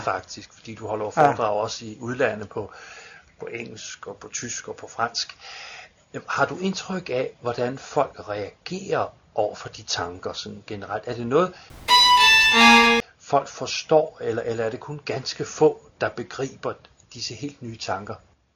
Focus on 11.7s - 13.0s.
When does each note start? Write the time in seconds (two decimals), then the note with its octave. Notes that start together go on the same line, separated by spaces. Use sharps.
11.88 B5
12.18 A5
12.54 A#3 G#5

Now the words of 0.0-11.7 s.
faktisk, fordi du holder foredrag ja. også i udlandet på, på engelsk og på tysk og på fransk. Har du indtryk af, hvordan folk reagerer over for de tanker sådan generelt? Er det noget,